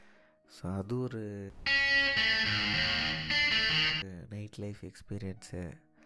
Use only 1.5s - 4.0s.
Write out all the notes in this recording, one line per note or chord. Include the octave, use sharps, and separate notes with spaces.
C#4
A3
G#2
D#2
D4
A3
D#3